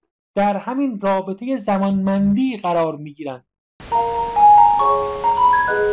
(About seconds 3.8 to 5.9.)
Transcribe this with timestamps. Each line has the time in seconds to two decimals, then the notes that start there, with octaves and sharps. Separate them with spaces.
3.91 A#4 F5 A#5
4.14 A#5
4.36 G#5
4.58 A#5
4.79 G#4 C#5 F#5 C#6
5.24 A#5
5.37 B5
5.53 G#6
5.67 G#4 B4 D#5 F#5 F#6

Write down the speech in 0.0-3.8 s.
در همین رابطه زمانمندی قرار می‌گیرن.